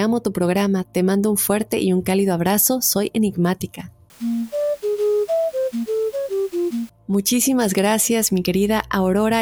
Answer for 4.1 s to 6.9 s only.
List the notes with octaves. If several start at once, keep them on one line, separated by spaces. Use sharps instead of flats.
A#3
D5
G#4
G#4
E5
C5
A#3
A4
C#5
G4
F4
A#3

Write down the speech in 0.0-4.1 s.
Amo tu programa. Te mando un fuerte y un cálido abrazo. Soy enigmática.